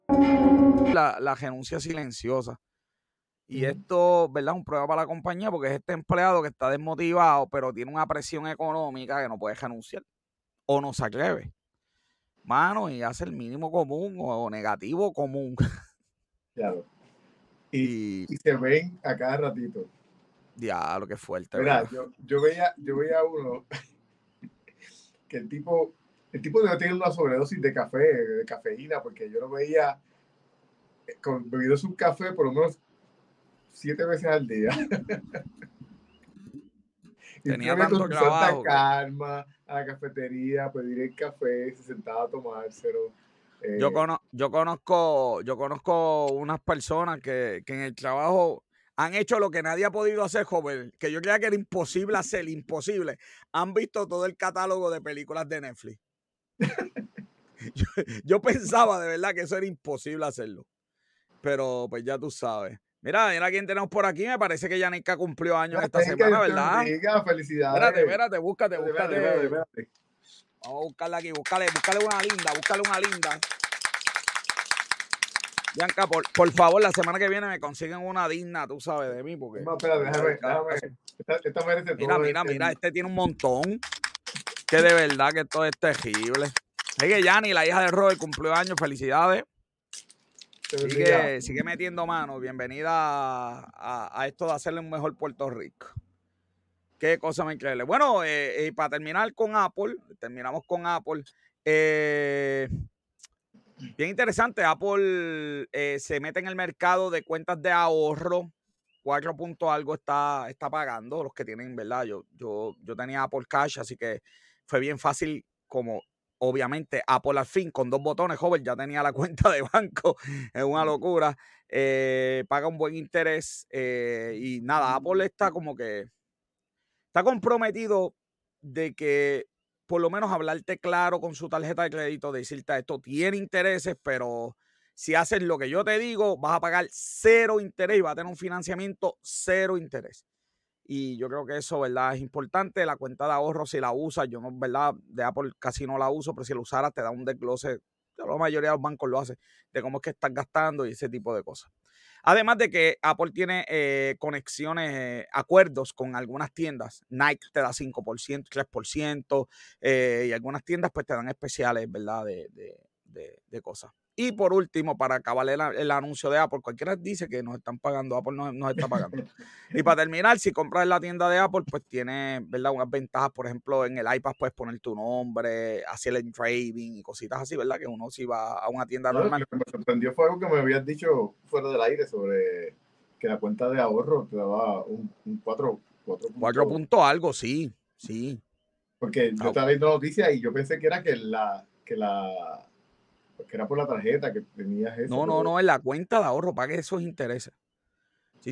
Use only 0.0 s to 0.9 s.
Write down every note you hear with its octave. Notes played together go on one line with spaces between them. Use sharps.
C#4
C4
C#4
C#4
C4